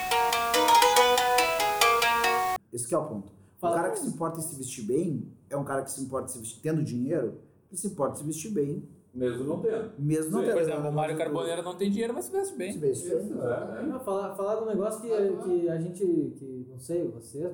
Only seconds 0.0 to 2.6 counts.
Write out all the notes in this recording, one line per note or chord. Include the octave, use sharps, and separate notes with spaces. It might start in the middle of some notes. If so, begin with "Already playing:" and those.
Already playing: F#4
A#3
A#3
D#4 B4
A#4
G#4
B4
B3 B4
B3
E4
G#4
A#3
A#3
F#4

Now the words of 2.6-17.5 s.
Esse que é o ponto. Fala- O cara que se importa em se vestir bem é um cara que se importa em se vestir tendo dinheiro, que se importa em se vestir bem, Mesmo não tendo. mesmo não Sim, tendo. Por exemplo, o Mário Carboneira não tem dinheiro, mas se veste Se bem. veste bem. É, Não, falar, falar de um negócio que, que a gente, que não sei vocês,